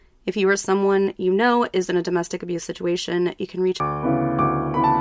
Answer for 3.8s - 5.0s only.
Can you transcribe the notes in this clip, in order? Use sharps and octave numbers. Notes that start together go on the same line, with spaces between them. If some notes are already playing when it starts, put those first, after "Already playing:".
Already playing: D2 D6
C#3 E3 B3
D2 D6
C#3 E3 B3 B5
A5